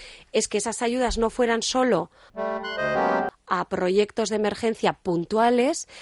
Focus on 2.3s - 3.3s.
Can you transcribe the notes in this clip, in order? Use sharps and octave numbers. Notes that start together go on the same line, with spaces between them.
G3 A3
C6 F#6
D2 C5 D#5
F#3 G#3 A#3 B3 C#4 G4